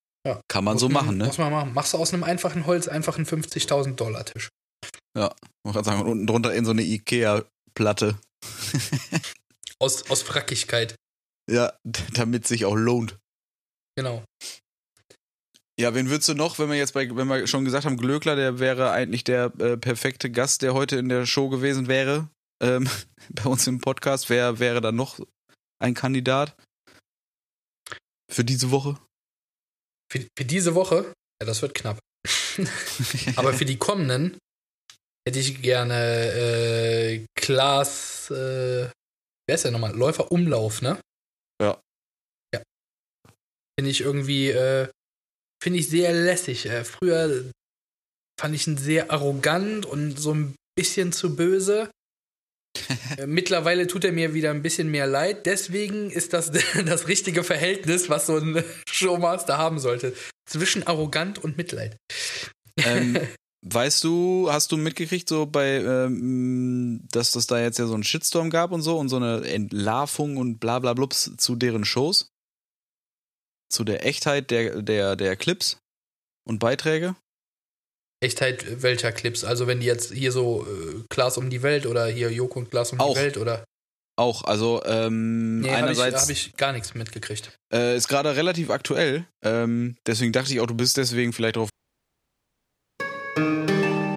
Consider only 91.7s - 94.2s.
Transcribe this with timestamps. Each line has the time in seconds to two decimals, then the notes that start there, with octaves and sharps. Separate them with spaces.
93.00 C#5
93.36 D#3
93.68 G3
93.83 A5